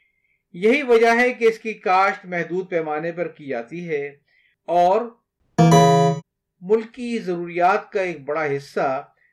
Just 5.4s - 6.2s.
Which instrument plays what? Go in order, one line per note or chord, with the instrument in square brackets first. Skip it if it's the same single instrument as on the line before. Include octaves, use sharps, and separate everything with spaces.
[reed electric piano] E3 [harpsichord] A#3
[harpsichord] C#3 B5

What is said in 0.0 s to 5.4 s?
یہی وجہ ہے کہ اس کی کاشت محدود پیمانے پر کی جاتی ہے اور